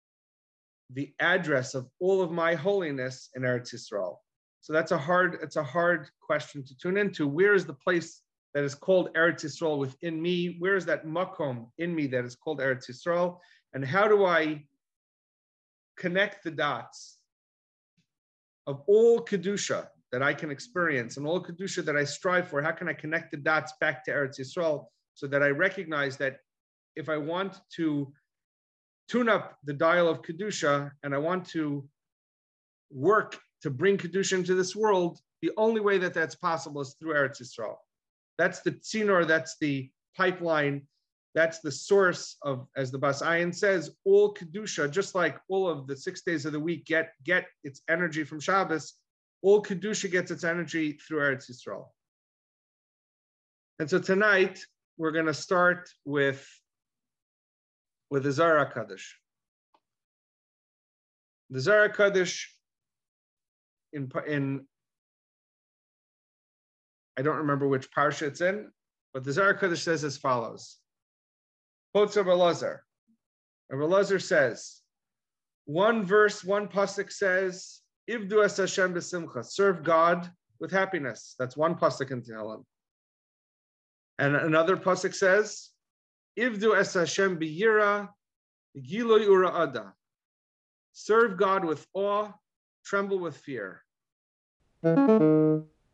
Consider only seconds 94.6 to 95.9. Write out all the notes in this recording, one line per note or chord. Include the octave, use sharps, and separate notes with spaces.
E3
C#4
A3
D#3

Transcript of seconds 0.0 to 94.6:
the address of all of my holiness in Eretz Yisrael? So that's a hard, it's a hard question to tune into. Where is the place that is called Eretz Yisrael within me? Where is that makom in me that is called Eretz Yisrael? And how do I connect the dots of all kedusha that I can experience and all kedusha that I strive for? How can I connect the dots back to Eretz Yisrael so that I recognize that if I want to tune up the dial of kedusha and I want to work to bring Kedusha into this world, the only way that that's possible is through Eretz Yisrael. That's the tzinor, that's the pipeline, that's the source of, as the Bas Ayin says, all Kedusha, just like all of the six days of the week get, get its energy from Shabbos, all Kedusha gets its energy through Eretz Yisrael. And so tonight, we're going to start with, with the Zohar Kadosh. The Zohar Kadosh in in I don't remember which parsha it's in, but the Zohar Kodesh says as follows. Quotes of Elazar. Elazar says, one verse, one pasuk says, "Ivdu es Hashem b'simcha," serve God with happiness. That's one pasuk in Tehillim. And another pasuk says, "Ivdu es Hashem b'yira, giloi ura ada." Serve God with awe tremble with fear.